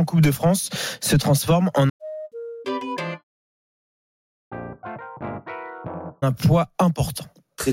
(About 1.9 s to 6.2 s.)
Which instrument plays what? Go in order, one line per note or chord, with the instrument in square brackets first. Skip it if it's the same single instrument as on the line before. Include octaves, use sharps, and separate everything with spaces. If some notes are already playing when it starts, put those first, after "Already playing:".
[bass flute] D#5
A#4
[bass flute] C4 [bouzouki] G4 B4 D5
[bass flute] C4 [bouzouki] B4
[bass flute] E3 [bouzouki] F3 G#3 D4
[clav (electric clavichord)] A#1 F2 G4
A3 F4 C5 F5 F#5
A#4 C5 G5
G1 A#2 G#3 A#3 A#4 E5
E4 F#4 A#4 B4 E5 F#5
F2 D#3 E3 F#3